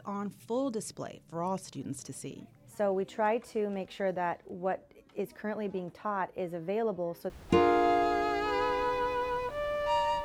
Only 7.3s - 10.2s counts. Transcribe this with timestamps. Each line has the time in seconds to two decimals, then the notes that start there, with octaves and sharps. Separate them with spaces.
7.52 D4 F4 G#4 A#4 F5
8.47 B4
9.52 D5
9.87 A#5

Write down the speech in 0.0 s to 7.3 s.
on full display for all students to see. So we try to make sure that what is currently being taught is available so